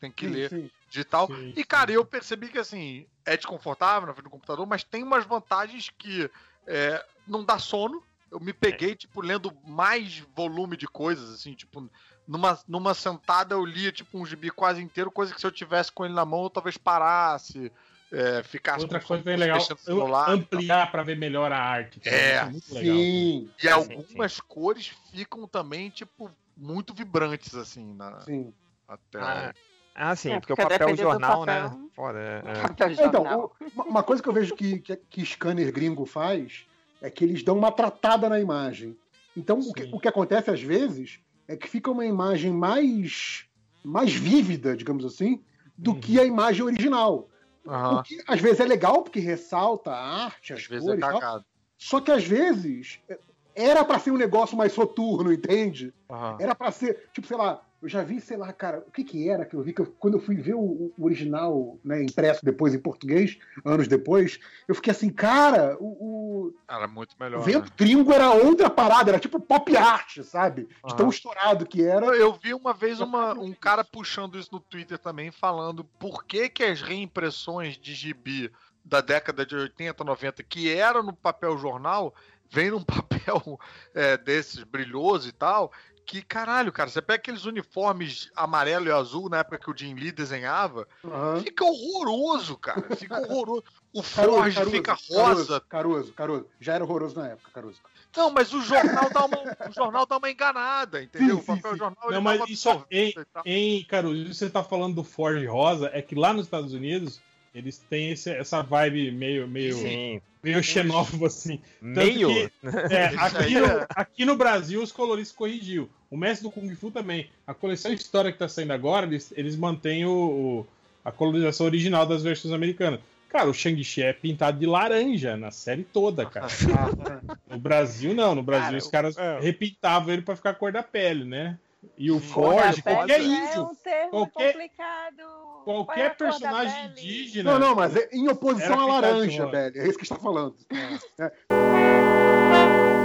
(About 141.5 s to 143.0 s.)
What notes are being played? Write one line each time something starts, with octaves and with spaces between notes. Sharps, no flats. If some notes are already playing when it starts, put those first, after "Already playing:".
Already playing: B2 G#3 B3 D4
F#4
F4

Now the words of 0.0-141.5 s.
tem que sim, ler sim. digital. Sim, E, cara, eu percebi que, assim, é desconfortável na frente do computador, mas tem umas vantagens que é, não dá sono. Eu me peguei, tipo, lendo mais volume de coisas, assim, tipo, numa, numa sentada eu lia, tipo, um gibi quase inteiro, coisa que se eu tivesse com ele na mão eu talvez parasse, é, ficasse Outra com coisa o bem legal, celular. ampliar pra ver melhor a arte. É, legal. Sim, E algumas cores ficam também, tipo, muito vibrantes, assim, na, sim. na tela. Ah, sim, É, porque, o porque papel dependendo do jornal, papel- né? Foda. é, é. Papel Então, o- uma coisa que eu vejo que, que, que scanner gringo faz é que eles dão uma tratada na imagem. Então, o que, o que acontece às vezes é que fica uma imagem mais, mais vívida, digamos assim, do Uhum. que a imagem original. O que às vezes é legal, porque ressalta a arte, as Às vezes é cores e tal. Só que às vezes é, era pra ser um negócio mais soturno, entende? Aham. Era pra ser, tipo, sei lá, eu já vi, sei lá, cara, o que que era que eu vi que eu- quando eu fui ver o, o original, né, impresso depois em português, anos depois, eu fiquei assim, cara, o, Era muito o melhor. Vento né? Tringo era outra parada, era tipo pop art, sabe? Tão estourado que era. Eu vi uma vez uma- um cara puxando isso no Twitter também, falando por que, que as reimpressões de gibi da década de 80, 90, que era no papel jornal, vem num papel é, desses brilhoso e tal, que caralho, cara, você pega aqueles uniformes amarelo e azul na época que o Jim Lee desenhava, Aham. fica horroroso, cara, fica horroroso. O Caruso, Forge Caruso, fica Caruso, rosa. Caruso, Caruso. Já era horroroso na época, Caruso. Não, mas o jornal dá uma, o jornal dá uma enganada, entendeu? Sim, o papel sim, jornal Não, mas isso em, e em Caruso, você tá falando do Ford rosa, é que lá nos Estados Unidos eles têm esse- essa vibe meio, meio, Sim. meio xenófobo, assim. Meio. que, é, aqui, no, é- aqui no Brasil os coloristas corrigiu. O mestre do Kung Fu também. A coleção histórica que tá saindo agora, eles, eles mantêm o, o- a colorização original das versões americanas. Cara, o Shang-Chi é pintado de laranja na série toda, cara. No Brasil, não. No Brasil, Cara, os caras é. repintavam ele pra ficar a cor da pele, né? E o pele qualquer É índio, um termo qualquer- complicado. É qualquer personagem indígena. Não, não, mas é em oposição à laranja, velho. É isso que está falando. É.